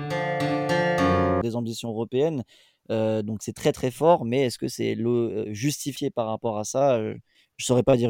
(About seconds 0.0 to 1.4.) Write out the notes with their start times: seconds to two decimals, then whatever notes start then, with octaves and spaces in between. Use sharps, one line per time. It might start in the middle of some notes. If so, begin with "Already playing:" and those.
Already playing: D3
0.10 F3
0.40 D3
0.69 F3
0.98 F#2